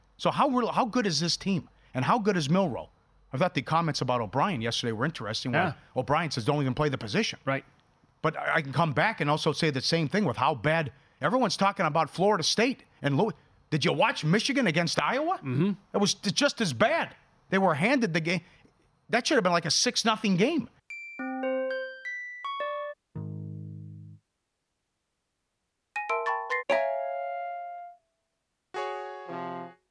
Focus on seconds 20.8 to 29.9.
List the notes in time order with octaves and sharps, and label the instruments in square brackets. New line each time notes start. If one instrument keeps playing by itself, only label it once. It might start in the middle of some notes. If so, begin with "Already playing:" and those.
[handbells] D7
C4
C5
G6
B6
C#6
D5
[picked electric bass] G#2 D#3
[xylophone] G#5 A#6 D#7
A#4 E5 A5 C6 E6 D7
G5 A5 B5 C#6 A6
B4 C6 A6 A#6 C7
[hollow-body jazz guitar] C#5 G#5 A#5 [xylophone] E5 D7 [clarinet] F5
[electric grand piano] F#4 G#4 C#5
[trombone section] C3 F3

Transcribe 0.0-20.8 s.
So how how good is this team? And how good is Milroe? I thought the comments about O'Brien yesterday were interesting. Yeah. O'Brien says don't even play the position. Right. But I I can come back and also say the same thing with how bad everyone's talking about Florida State and Louis. Did you watch Michigan against Iowa? Mm-hmm. It was just as bad. They were handed the game. That should have been like a six nothing game.